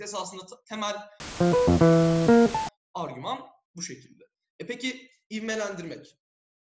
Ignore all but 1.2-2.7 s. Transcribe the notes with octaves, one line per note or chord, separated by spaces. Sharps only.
F3
B4
F2
E3
A#3
A5